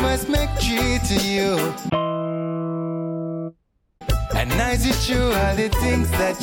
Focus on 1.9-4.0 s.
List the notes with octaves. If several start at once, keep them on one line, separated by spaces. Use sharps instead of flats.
E3 D#5 C6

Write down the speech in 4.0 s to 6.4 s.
And I see true all the things that